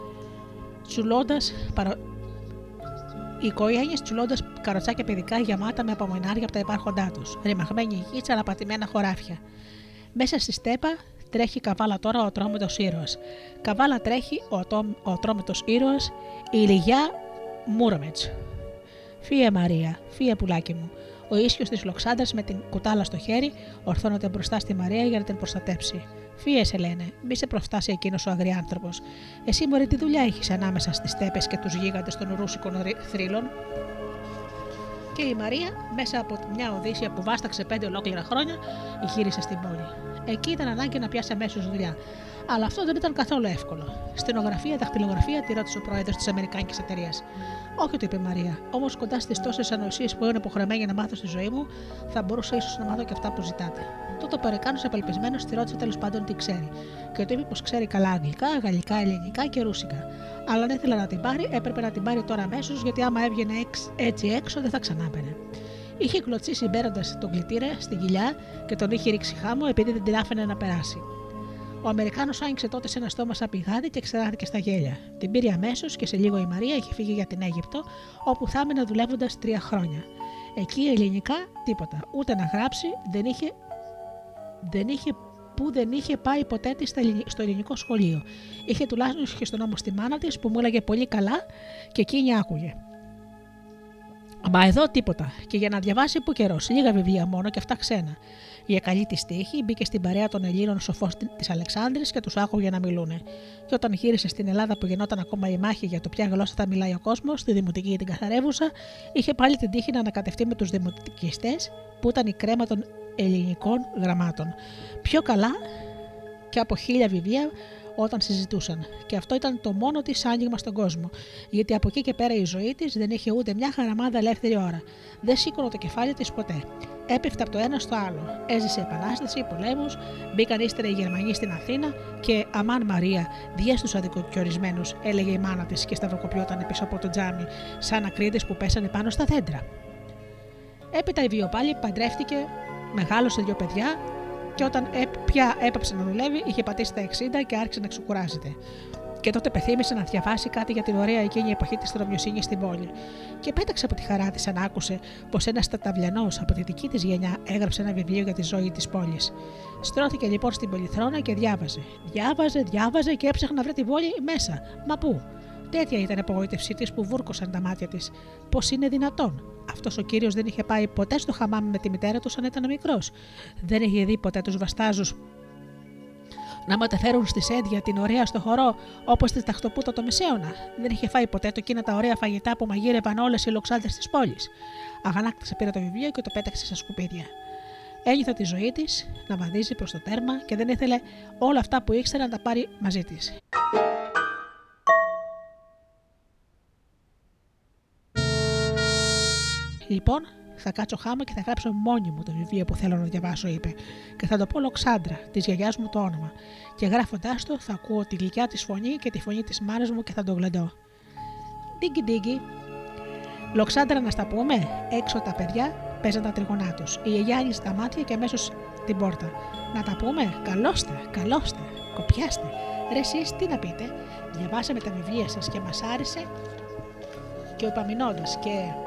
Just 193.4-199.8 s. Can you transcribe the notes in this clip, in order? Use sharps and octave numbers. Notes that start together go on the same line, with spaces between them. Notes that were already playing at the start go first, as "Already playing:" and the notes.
A#5 D#6 E6 A#6
A3 G4 A4 D#5 F5 G#5
D6 D#6 F#6 G6
E5 C#6
D#2 C3 A3 C4 A#4
A#4